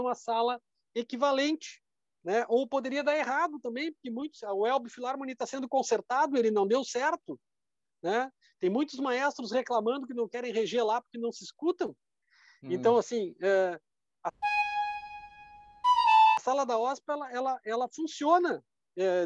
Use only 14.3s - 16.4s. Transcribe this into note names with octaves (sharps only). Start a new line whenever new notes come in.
G#5
B5
A#5
A5